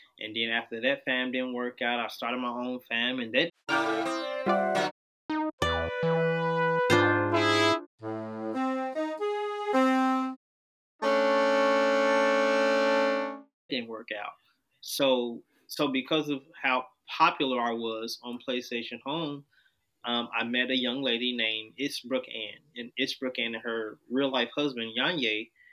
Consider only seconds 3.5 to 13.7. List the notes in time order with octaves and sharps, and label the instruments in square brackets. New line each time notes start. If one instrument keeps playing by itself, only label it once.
[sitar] A2 C#3 [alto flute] E4 [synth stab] G5 D6 F6 [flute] A#5
[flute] A4
[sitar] C4 [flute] D#6
[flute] D5
[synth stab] G3 F4 D5 [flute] E5 [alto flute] F#5
[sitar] D3 F#3 F#4
[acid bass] D#4
[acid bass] E2 [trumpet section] B4 [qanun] D5
[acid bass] E3
[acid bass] G#2 [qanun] D4 F4 C5
[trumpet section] E4 G#4
[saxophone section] A2
C4
D#4
G#4
C4
[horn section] A3 C#4 D4